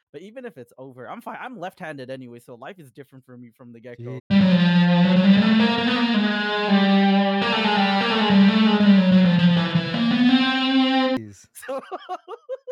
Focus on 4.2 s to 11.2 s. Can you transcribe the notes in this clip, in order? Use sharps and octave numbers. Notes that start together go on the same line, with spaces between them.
G3
F#3
F3
F#3
F#3
G3
G#3
A3
A#3
A#3
B3
A#3
G#3
G3
A#3
A3
G#3
G3
A#3
A3
G#3
G3
A3
G#3
G#3
G3
F#3
F#3
F3
F3
E3
E3
A#3
B3
C4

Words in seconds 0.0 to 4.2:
but even if it's over, I'm fine. I'm left-handed anyway, so life is different for me from the get-go.